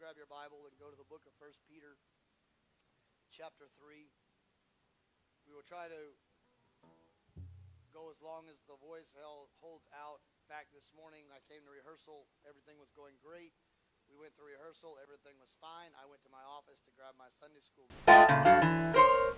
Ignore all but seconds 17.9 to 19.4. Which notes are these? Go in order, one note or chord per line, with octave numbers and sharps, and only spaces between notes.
G#3 A3 F4 D#5 G5
A#2 C#3
G2 F#3 F#4 A4 F5
E3
A#4 C5 C#5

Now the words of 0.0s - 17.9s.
grab your Bible and go to the book of 1 Peter chapter 3. We will try to go as long as the voice held, holds out. Back this morning I came to rehearsal. Everything was going great. We went to rehearsal. Everything was fine. I went to my office to grab my Sunday school